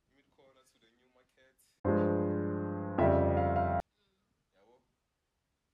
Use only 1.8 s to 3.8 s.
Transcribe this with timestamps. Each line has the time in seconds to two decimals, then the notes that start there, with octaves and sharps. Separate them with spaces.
1.84 G2 F3 G#3 C5
2.98 F2 C#3 G3 E5
3.37 F5
3.56 F5